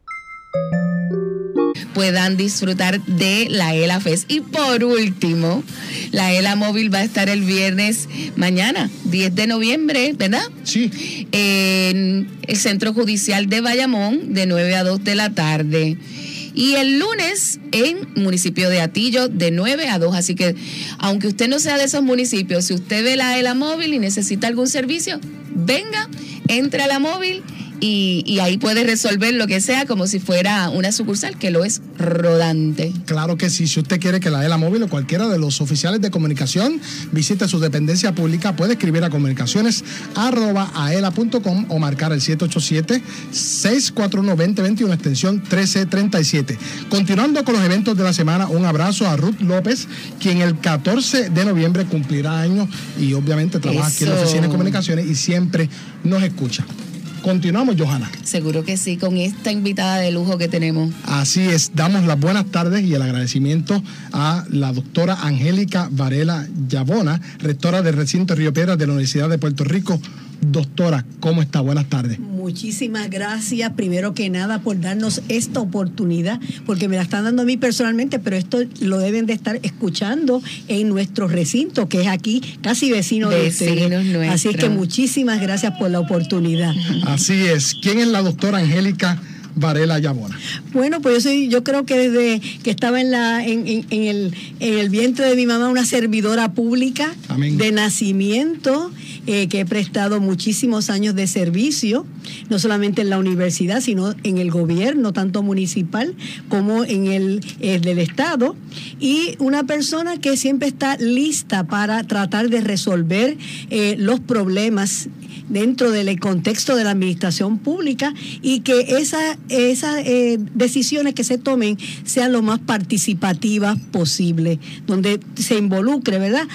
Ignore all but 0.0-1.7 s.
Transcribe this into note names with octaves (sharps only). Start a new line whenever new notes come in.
E6 C7
E3 C#5 D#6
F3 D5 A6
F#4 G4
D4 F4 A#4 G#5 C#6 D6